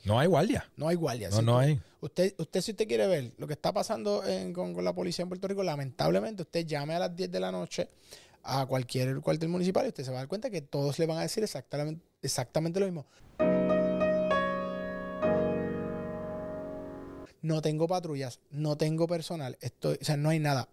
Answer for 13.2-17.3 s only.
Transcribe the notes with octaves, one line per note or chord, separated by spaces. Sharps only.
C#3 F#3 B3 D#4 D#5
D#5
D#5
C#5
F#2 C#3 E3 A#3 C#4 D#5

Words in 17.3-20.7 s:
No tengo patrullas, no tengo personal, estoy, o sea, no hay nada.